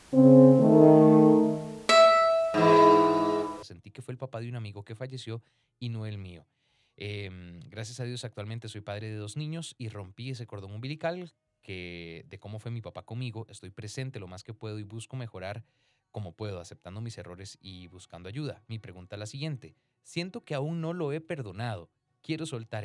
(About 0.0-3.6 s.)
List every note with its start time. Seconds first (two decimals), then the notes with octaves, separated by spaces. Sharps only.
0.14 C#3 C4
0.60 D#3 A3
1.89 E5
2.54 G#2 E3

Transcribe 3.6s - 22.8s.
Sentí que fue el papá de un amigo que falleció y no el mío. Em, gracias a Dios actualmente soy padre de dos niños y rompí ese cordón umbilical que de cómo fue mi papá conmigo. Estoy presente lo más que puedo y busco mejorar como puedo, aceptando mis errores y buscando ayuda. Mi pregunta es la siguiente. Siento que aún no lo he perdonado. Quiero soltar